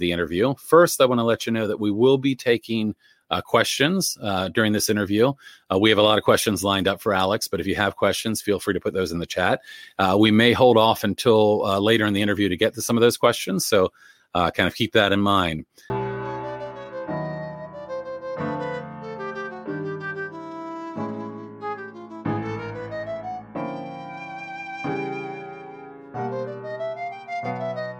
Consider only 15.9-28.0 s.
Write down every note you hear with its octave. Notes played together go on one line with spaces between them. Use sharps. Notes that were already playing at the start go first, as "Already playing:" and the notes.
Already playing: C2 B2 G3 B3 E4
C#5
C#5
D5
D5
C#5
C5
D#2 D#3 F#3 B3 E4 D#5
D5
C5
C5
C5
F2 D3 F3 A3 B4
B4
A4
G4
G4
F#4
G2 D#3 G3 G4
G4
G4
G4
E4
A2 E3 G#3 C#4
G#4
G4
F4
E4
A1 G#2 E3 G#4
A4
A#4
B4
D#5
E5
F#5
D3 F3 A#3 C#4 E4 G5
C#3 E3 G3
B2 G3 A#3 F#5
C5
D5
D#5
E5
F5
G5
F5
B2 F#3 B3 F5
F5
E5
D#5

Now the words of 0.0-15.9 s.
the interview. First, I want to let you know that we will be taking uh, questions uh, during this interview. Uh, we have a lot of questions lined up for Alex, but if you have questions, feel free to put those in the chat. Uh, we may hold off until uh, later in the interview to get to some of those questions, so kind of keep that in mind.